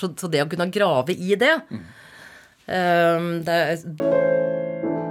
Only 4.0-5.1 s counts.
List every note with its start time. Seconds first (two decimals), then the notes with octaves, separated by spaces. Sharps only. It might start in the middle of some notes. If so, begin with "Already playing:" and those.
Already playing: E3 A3 C#4 C#5
4.11 C5
4.83 E3 A3 D4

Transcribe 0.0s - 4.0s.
Så, så det å kunne grave i det Ehm, det,